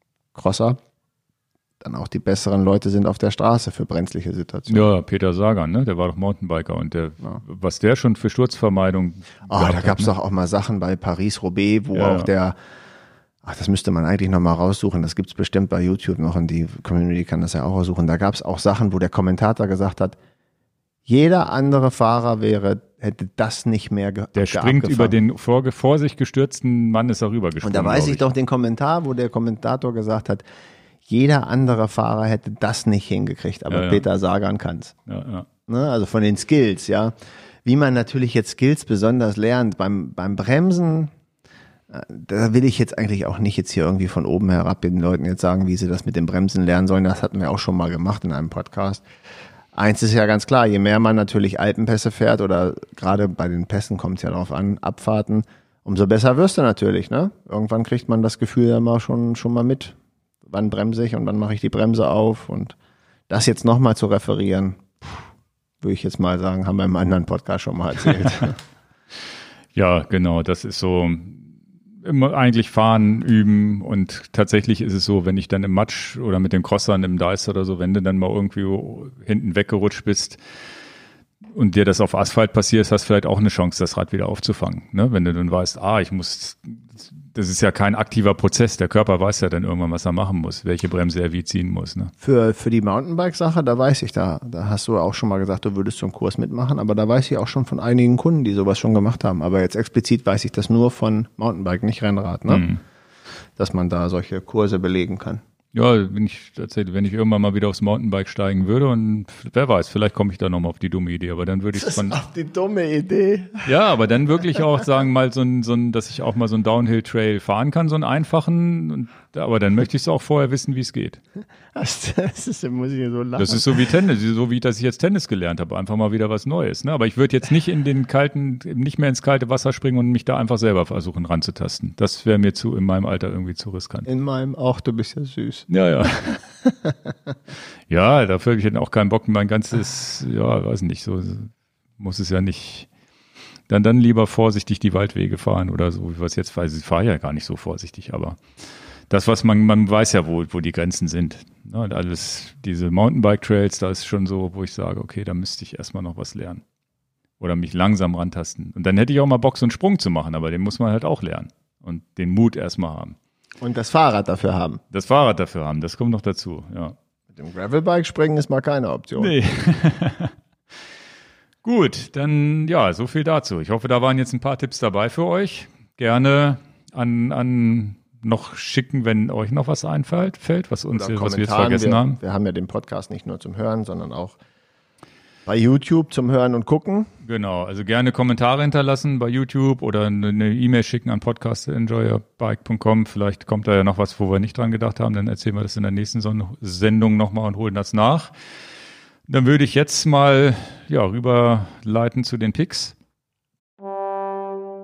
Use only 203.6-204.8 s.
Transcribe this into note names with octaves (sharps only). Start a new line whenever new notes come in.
G3